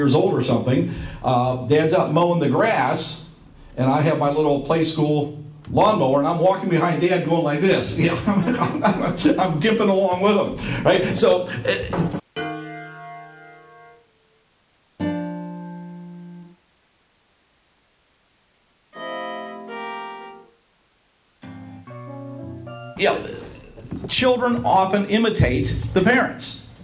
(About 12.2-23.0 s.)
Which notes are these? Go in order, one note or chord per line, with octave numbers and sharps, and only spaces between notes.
D#3 F4 A4 F#6
F3 D4
C3 F3 A3 E4 D#5
A#3 G4 A#4 G5 C#6
F2 G#2 C4
B2 D5 C#6
C#4
F#2 E4
D5 F5 F6